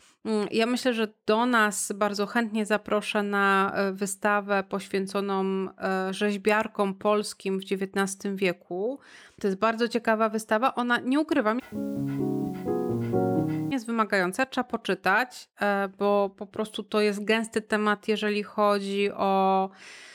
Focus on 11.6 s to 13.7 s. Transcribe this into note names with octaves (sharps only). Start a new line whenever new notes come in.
G#3 C#4
C#3
G#3 D#4 F#4
F#3
B3 F4 G#4
A#2
F#3 C#4 F#4 A#4
D#3